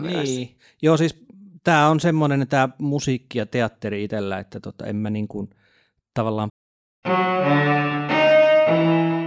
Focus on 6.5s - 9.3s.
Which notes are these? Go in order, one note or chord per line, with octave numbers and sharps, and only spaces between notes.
F#3
D3
D#4
E3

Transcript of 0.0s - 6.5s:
niin. myös. Joo, siis tämä on semmoinen tämä musiikki ja teatteri itsellä, että tota, en mä niin kuin tavallaan